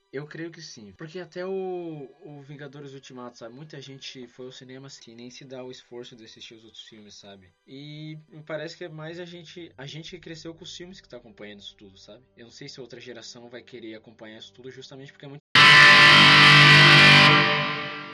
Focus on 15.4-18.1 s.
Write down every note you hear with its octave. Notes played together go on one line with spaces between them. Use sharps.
D3 G3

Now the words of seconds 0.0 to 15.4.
Eu creio que sim. Porque até o, o Vingadores Ultimato, sabe? Muita gente foi ao cinema assim, nem se dá o esforço de assistir os outros filmes, sabe? E me parece que é mais a gente, a gente que cresceu com os filmes que tá acompanhando isso tudo, sabe? Eu não sei se outra geração vai querer acompanhar isso tudo justamente porque é muito